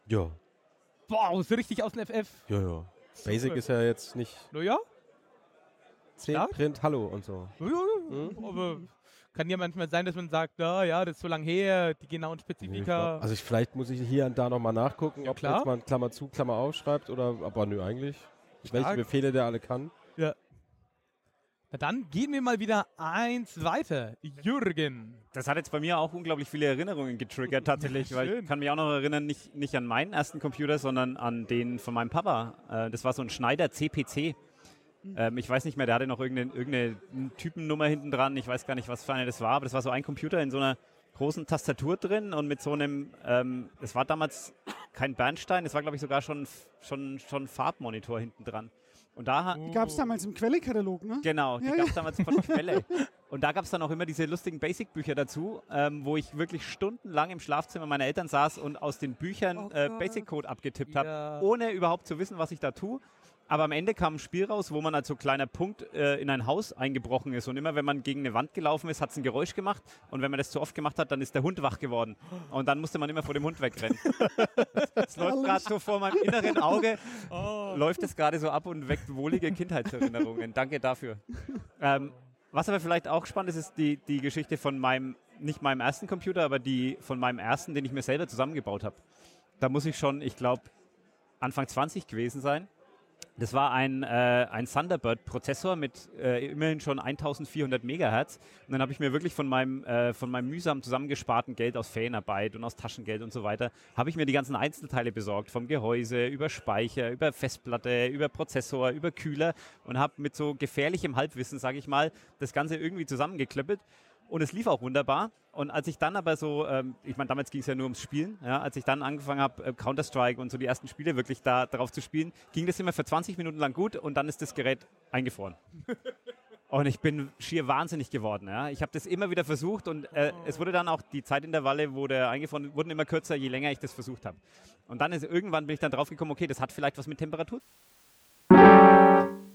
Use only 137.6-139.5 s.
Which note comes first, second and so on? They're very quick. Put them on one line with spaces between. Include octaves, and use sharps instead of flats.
F#3 C#4 G4 A4 G3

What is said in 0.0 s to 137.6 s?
ja, Wow, so richtig aus dem FF. ja, ja. Basic ist ja jetzt nicht Naja, 10 Ja? Print, Hallo und so. ja, ja, aber kann ja manchmal sein, dass man sagt, na ja, das ist so lang her, die genauen Spezifika. also ich, vielleicht muss ich hier und da nochmal nachgucken, Ja, ob klar. jetzt mal Klammer zu, Klammer aufschreibt oder, aber nö, eigentlich. Stark. Welche Befehle der alle kann. ja. Na dann gehen wir mal wieder eins weiter. Jürgen. Das hat jetzt bei mir auch unglaublich viele Erinnerungen getriggert tatsächlich, weil schön. ich kann mich auch noch erinnern, nicht, nicht an meinen ersten Computer, sondern an den von meinem Papa. Äh, das war so ein Schneider CPC. Ähm, ich weiß nicht mehr, der hatte noch irgendeine, irgendeine Typennummer hinten dran. Ich weiß gar nicht, was für eine das war, aber das war so ein Computer in so einer großen Tastatur drin und mit so einem, ähm, es war damals kein Bernstein, es war glaube ich sogar schon, schon, schon Farbmonitor hinten dran. Und da, Die gab es damals im Quellekatalog, ne? Genau, die Ja, gab es damals von Quelle. Und da gab es dann auch immer diese lustigen Basic-Bücher dazu, ähm, wo ich wirklich stundenlang im Schlafzimmer meiner Eltern saß und aus den Büchern Oh äh. Basic-Code abgetippt Ja. habe, ohne überhaupt zu wissen, was ich da tue. Aber am Ende kam ein Spiel raus, wo man als so kleiner Punkt äh, in ein Haus eingebrochen ist. Und immer wenn man gegen eine Wand gelaufen ist, hat es ein Geräusch gemacht. Und wenn man das zu oft gemacht hat, dann ist der Hund wach geworden. Und dann musste man immer vor dem Hund wegrennen. Es läuft gerade so vor meinem inneren Auge, läuft es gerade so ab und weckt wohlige Kindheitserinnerungen. Danke dafür. Ähm, was aber vielleicht auch spannend ist, ist die, die Geschichte von meinem, nicht meinem ersten Computer, aber die von meinem ersten, den ich mir selber zusammengebaut habe. Da muss ich schon, ich glaube, Anfang 20 gewesen sein. Das war ein, äh, ein Thunderbird-Prozessor mit äh, immerhin schon 1400 Megahertz. Und dann habe ich mir wirklich von meinem, äh, von meinem mühsam zusammengesparten Geld aus Ferienarbeit und aus Taschengeld und so weiter, habe ich mir die ganzen Einzelteile besorgt. Vom Gehäuse, über Speicher, über Festplatte, über Prozessor, über Kühler und habe mit so gefährlichem Halbwissen, sage ich mal, das Ganze irgendwie zusammengeklöppelt. Und es lief auch wunderbar. Und als ich dann aber so, ähm, ich meine, damals ging es ja nur ums Spielen, ja, als ich dann angefangen habe, äh, Counter-Strike und so die ersten Spiele wirklich da darauf zu spielen, ging das immer für 20 Minuten lang gut und dann ist das Gerät eingefroren. Und ich bin schier wahnsinnig geworden. Ja. Ich habe das immer wieder versucht und äh, es wurde dann auch die Zeitintervalle, wo der eingefroren wurden immer kürzer, je länger ich das versucht habe. Und dann ist irgendwann bin ich dann draufgekommen, okay, das hat vielleicht was mit Temperatur